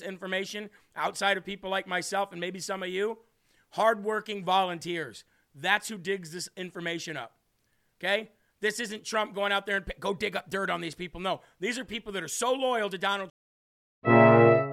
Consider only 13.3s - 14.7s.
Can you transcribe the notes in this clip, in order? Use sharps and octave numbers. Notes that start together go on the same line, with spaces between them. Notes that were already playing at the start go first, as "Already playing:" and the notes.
A#2 C#3 E5